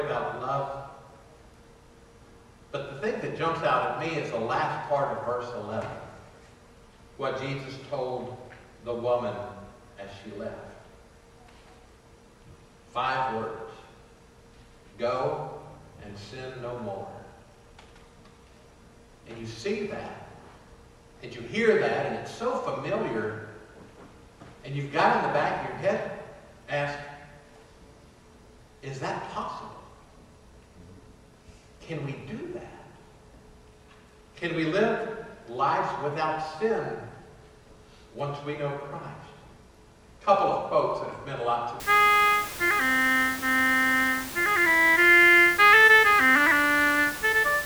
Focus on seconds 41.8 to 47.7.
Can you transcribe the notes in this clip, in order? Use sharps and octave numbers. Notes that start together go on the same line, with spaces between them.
G#4
F4
G#4
C4
C4
F4
G#4
F4
E4
F4
G#4
A4
A4
G#4
C4
D4
E4
D4
A4
A4
D5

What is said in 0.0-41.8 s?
about love. But the thing that jumps out at me is the last part of verse 11. What Jesus told the woman as she left. Five words. Go and sin no more. And you see that, and you hear that, and it's so familiar, and you've got in the back of your head, ask, is that possible? Can we do that? Can we live lives without sin once we know Christ? A couple of quotes that have meant a lot